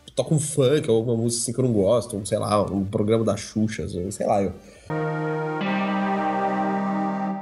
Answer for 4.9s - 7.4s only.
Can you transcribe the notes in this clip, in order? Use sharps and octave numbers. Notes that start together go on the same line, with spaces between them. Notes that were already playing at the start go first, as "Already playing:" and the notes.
Already playing: D#3 F3 D#4 A#4
C3 D#3 G3 C4 D#4 G4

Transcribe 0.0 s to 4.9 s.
Toca um funk ou alguma música assim que eu não gosto, um, sei lá, um programa da Xuxa, sei lá, eu.